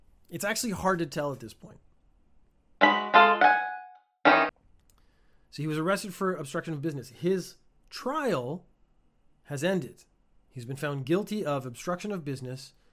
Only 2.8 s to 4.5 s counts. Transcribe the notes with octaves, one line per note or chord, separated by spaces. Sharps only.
G#3 F#4 B5
G#3 F4 A4 F5
F#5 G#5
D#3 E3 C#4 D#4